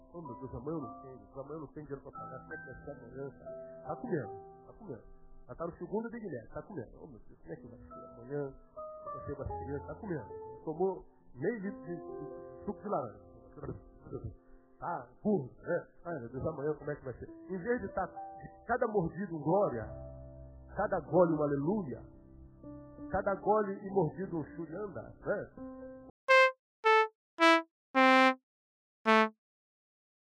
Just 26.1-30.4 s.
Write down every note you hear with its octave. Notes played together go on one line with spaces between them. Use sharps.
C5
A4
E4
C4
A3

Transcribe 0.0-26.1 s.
Oh meu Deus, amanhã eu não tenho, amanhã eu não tenho dinheiro para pagar, como é que vai ser amanhã? Está comendo, está comendo. Já está no segundo de Guilherme, está comendo. Oh meu Deus, como é que vai ser amanhã? Recebo as crianças, está comendo. Tomou meio litro de, suco de laranja. Tá, burro, né? Ai meu Deus, amanhã como é que vai ser? Em vez de estar tá de cada mordido um glória, cada gole um aleluia, cada gole e mordido um churianda, né?